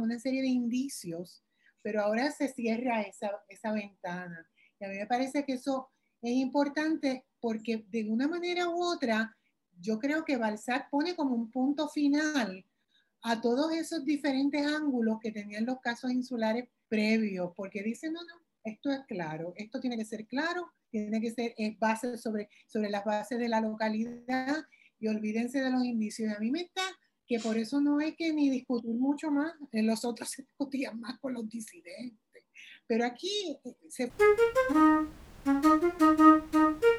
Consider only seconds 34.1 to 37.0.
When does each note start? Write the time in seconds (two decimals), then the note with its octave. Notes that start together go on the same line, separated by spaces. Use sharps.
34.19 G#4
34.38 A#4
34.55 C5
34.69 C#4
34.74 D#4
35.46 C#4
35.63 D#4
35.81 F4
36.00 D#4
36.18 D#4
36.53 D#4
36.82 A#4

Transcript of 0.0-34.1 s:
una serie de indicios pero ahora se cierra esa, esa ventana. Y a mí me parece que eso es importante porque de una manera u otra, yo creo que Balzac pone como un punto final a todos esos diferentes ángulos que tenían los casos insulares previos, porque dice, no, no, esto es claro, esto tiene que ser claro tiene que ser es base sobre, sobre las bases de la localidad y olvídense de los indicios. A mí me está que por eso no hay que ni discutir mucho más, en los otros se discutían más con los disidentes. Pero aquí eh, se